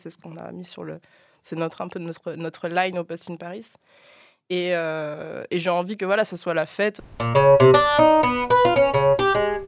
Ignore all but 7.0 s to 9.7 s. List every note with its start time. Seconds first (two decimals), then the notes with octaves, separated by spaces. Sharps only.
7.20 A#2
7.35 C#3
7.60 C3
7.74 D4
7.99 D#4
8.23 B3
8.50 B4
8.65 F4
8.76 C#4
8.94 C#3
9.19 G4
9.35 G#3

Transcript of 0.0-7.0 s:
C'est ce qu'on a mis sur le. C'est notre, un peu notre, notre line au Post in Paris. Et, euh, et j'ai envie que voilà, ça soit la fête.